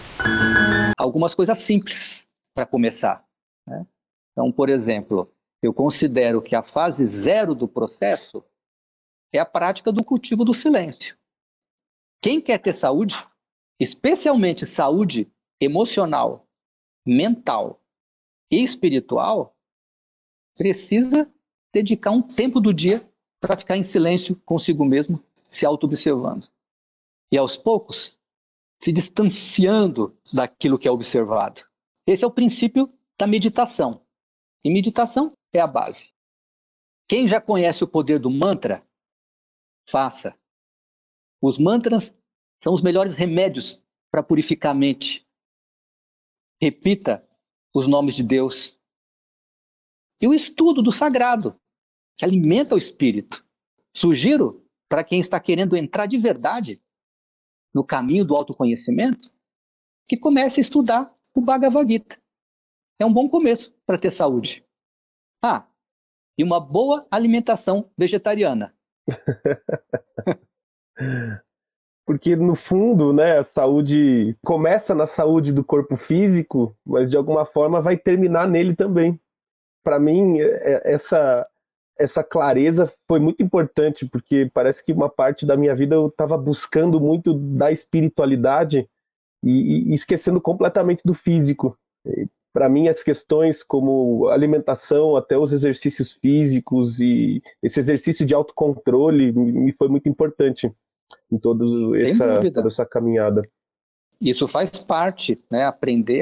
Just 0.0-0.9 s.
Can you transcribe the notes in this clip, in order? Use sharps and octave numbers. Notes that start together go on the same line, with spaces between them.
F#6
A2 G#6
A2 F#6
G#3 G#6
G#3 A6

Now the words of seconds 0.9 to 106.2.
algumas coisas simples para começar. Né? Então, por exemplo, eu considero que a fase zero do processo é a prática do cultivo do silêncio. Quem quer ter saúde, especialmente saúde emocional, mental e espiritual, precisa dedicar um tempo do dia para ficar em silêncio consigo mesmo, se auto-observando. E aos poucos, se distanciando daquilo que é observado. Esse é o princípio da meditação. E meditação é a base. Quem já conhece o poder do mantra, faça. Os mantras são os melhores remédios para purificar a mente. Repita os nomes de Deus. E o estudo do sagrado, que alimenta o espírito. Sugiro para quem está querendo entrar de verdade no caminho do autoconhecimento, que comece a estudar o Bhagavad Gita. É um bom começo para ter saúde. Ah, e uma boa alimentação vegetariana. Porque no fundo, né, a saúde começa na saúde do corpo físico, mas de alguma forma vai terminar nele também. Para mim, é, é, essa essa clareza foi muito importante, porque parece que uma parte da minha vida eu estava buscando muito da espiritualidade e, e esquecendo completamente do físico para mim as questões como alimentação, até os exercícios físicos e esse exercício de autocontrole me foi muito importante em toda essa, toda essa caminhada. Isso faz parte, né? Aprender